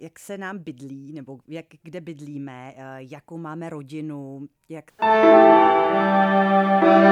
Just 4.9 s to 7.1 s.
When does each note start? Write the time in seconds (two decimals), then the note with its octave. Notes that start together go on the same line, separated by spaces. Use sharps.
5.02 A3 A5
5.23 E4
5.32 G4
5.47 E3
5.92 G3
6.81 G3 E4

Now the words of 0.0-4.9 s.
jak se nám bydlí, nebo jak, kde bydlíme, eh, jakou máme rodinu, jak